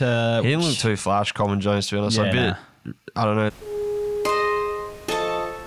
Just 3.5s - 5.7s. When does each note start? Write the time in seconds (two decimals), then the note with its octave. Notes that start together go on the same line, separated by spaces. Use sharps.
3.63 G#4
4.25 C5 D#5 C6
5.08 F3 A4 D#5 A5 C#6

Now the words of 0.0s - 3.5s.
Uh, He didn't look too flash, Coleman Jones, to be honest. Yeah, a bit. I don't know.